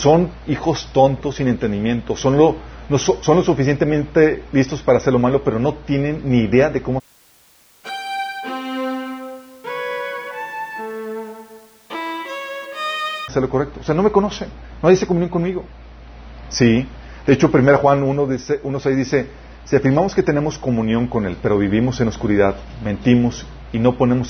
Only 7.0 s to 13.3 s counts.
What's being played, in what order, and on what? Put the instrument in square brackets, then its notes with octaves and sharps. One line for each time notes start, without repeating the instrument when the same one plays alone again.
[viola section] G5
C4
[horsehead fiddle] B4 C#5
A5
A3
[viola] E4
C#5
D#5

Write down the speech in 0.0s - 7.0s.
Son hijos tontos sin entendimiento, son lo, son lo suficientemente listos para hacer lo malo, pero no tienen ni idea de cómo